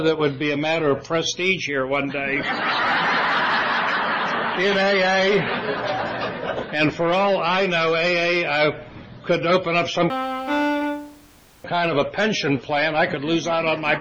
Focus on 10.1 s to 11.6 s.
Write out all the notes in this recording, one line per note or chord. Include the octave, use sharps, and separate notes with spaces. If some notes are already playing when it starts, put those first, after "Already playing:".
Already playing: C4
D4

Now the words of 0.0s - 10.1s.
that would be a matter of prestige here one day in AA. And for all I know, AA uh, could open up some